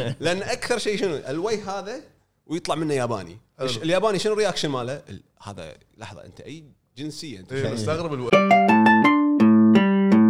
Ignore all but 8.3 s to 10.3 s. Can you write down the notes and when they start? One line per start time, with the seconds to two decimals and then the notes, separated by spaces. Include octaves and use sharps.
8.33 G3 D5
8.51 F5
8.68 A2 A5
8.86 A5
9.04 D4 C6
9.40 A2
9.75 G3
10.12 A2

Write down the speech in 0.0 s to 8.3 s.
لأن أكثر شيء شنو الوي هذا ويطلع منه ياباني. الياباني شنو ال reaction ماله؟ ال- هذا لحظة أنت أي جنسية أنت إيه، شنو؟ مستغرب إيه.